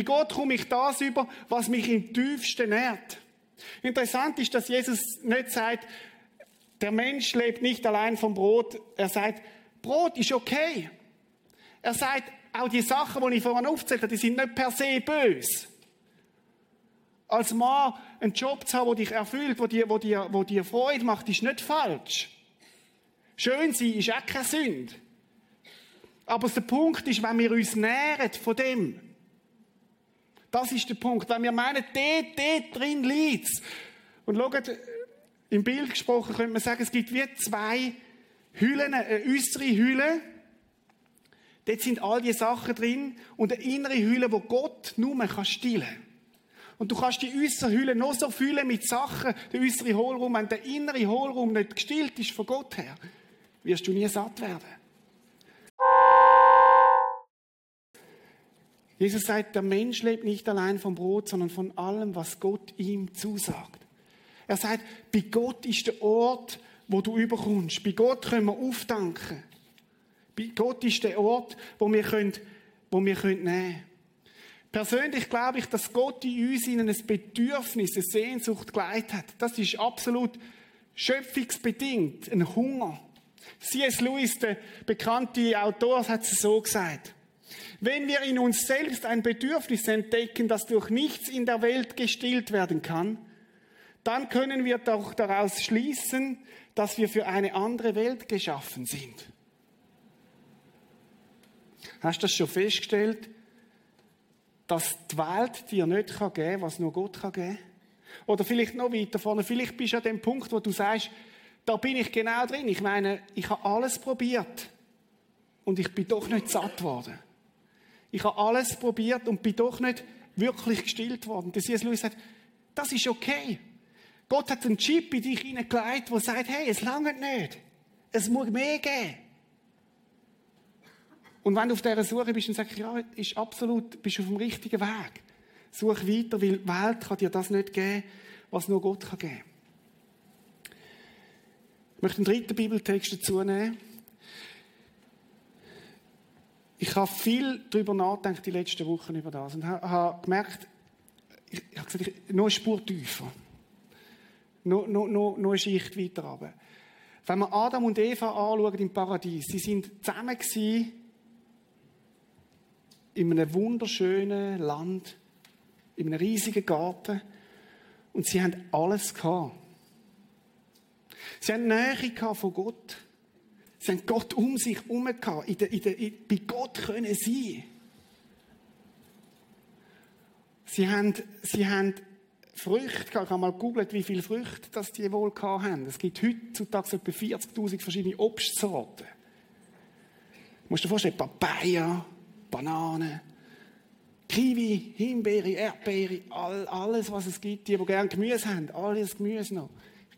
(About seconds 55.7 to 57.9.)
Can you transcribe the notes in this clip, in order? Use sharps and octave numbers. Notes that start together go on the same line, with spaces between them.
B4 C5 G5 A5 A#5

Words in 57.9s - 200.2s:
Jesus sagt, der Mensch lebt nicht allein vom Brot, sondern von allem, was Gott ihm zusagt. Er sagt, bei Gott ist der Ort, wo du überkommst. Bei Gott können wir aufdanken. Bei Gott ist der Ort, wo wir können, wo wir können nehmen. Persönlich glaube ich, dass Gott in uns in ein Bedürfnis, eine Sehnsucht geleitet hat. Das ist absolut schöpfungsbedingt, ein Hunger. C.S. Lewis, der bekannte Autor, hat es so gesagt. Wenn wir in uns selbst ein Bedürfnis entdecken, das durch nichts in der Welt gestillt werden kann, dann können wir doch daraus schließen, dass wir für eine andere Welt geschaffen sind. Hast du das schon festgestellt, dass die Welt dir nicht geben kann, was nur Gott kann geben? Oder vielleicht noch weiter vorne, vielleicht bist du an dem Punkt, wo du sagst, da bin ich genau drin. Ich meine, ich habe alles probiert und ich bin doch nicht satt worden. Ich habe alles probiert und bin doch nicht wirklich gestillt worden. Der C.S. Lewis sagt, das ist okay. Gott hat einen Chip in dich hineingelegt, der sagt, hey, es langt nicht. Es muss mehr geben. Und wenn du auf dieser Suche bist und sagst, ja, ist absolut, bist du auf dem richtigen Weg. Such weiter, weil die Welt kann dir das nicht geben, was nur Gott kann geben. Ich möchte einen dritten Bibeltext dazu nehmen. Ich habe viel darüber nachgedacht die letzten Wochen über das und habe gemerkt, ich, habe gesagt, ich, noch eine Spur tiefer. Noch, noch, noch, noch eine Schicht weiter runter. Wenn wir Adam und Eva anschauen im Paradies, sie sind zusammen in einem wunderschönen Land, in einem riesigen Garten und sie haben alles gehabt. Sie haben Nähe von Gott. Sie haben Gott um sich herum gehabt. In der, in der, in, bei Gott können sie. Sie haben, sie haben Früchte. Ich habe mal gegoogelt, wie viele Früchte das die wohl gehabt haben. Es gibt heutzutage etwa 40.000 verschiedene Obstsorten. Du musst dir vorstellen, Papaya, Bananen, Kiwi, Himbeere, Erdbeere, all, alles, was es gibt. Die, die gerne Gemüse haben, alles Gemüse noch. Ich